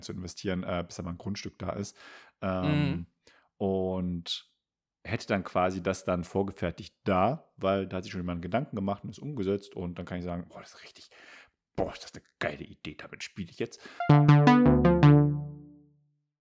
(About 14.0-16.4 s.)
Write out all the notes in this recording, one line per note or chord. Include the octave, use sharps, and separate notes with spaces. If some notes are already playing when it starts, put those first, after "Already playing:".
Already playing: F5
D3
D3
B3
D2
F3
D3